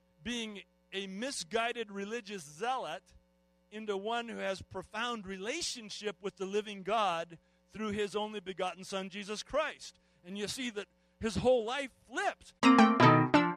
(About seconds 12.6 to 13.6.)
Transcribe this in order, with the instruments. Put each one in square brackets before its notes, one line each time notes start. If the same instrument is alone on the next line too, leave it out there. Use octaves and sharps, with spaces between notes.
[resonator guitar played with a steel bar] A#3 C4 [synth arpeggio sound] A#5 A#6 D#7
[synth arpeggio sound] A3 G5
[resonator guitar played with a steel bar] B2 D#3 [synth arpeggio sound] E4 A4
[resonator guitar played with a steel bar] F3 [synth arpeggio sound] D4 E6